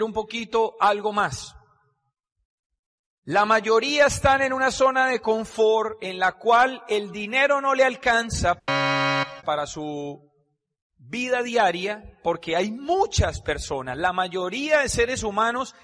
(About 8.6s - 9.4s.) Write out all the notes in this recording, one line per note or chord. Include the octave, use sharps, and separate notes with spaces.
C#3 C#5 D#5 G5 B5 F6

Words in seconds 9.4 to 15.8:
para su vida diaria porque hay muchas personas, la mayoría de seres humanos